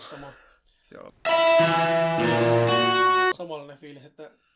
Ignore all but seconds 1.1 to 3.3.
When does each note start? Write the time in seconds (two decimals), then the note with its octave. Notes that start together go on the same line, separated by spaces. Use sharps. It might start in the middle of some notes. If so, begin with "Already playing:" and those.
1.26 E5 B5
1.60 E3
2.19 A#2
2.68 F#4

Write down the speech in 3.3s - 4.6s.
samanlainen fiilis, että